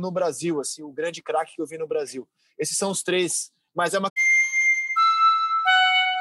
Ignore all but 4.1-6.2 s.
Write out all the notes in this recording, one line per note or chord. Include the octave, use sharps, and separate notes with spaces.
C7
E6
F#5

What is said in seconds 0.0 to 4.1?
no Brasil, assim, o grande craque que eu vi no Brasil. Esses são os três, mas é uma